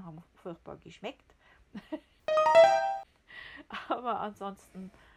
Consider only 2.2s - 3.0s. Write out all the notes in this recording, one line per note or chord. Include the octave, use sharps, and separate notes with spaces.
D#5
D#6
A#5
E5
G5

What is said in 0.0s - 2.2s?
haben furchtbar geschmeckt.